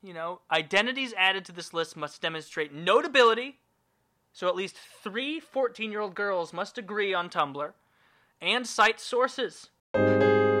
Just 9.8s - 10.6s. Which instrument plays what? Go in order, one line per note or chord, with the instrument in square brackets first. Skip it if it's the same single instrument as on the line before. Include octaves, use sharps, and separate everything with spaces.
[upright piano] G#2 G3 C4 D#4 [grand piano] G#4 C5
[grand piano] G#4 C5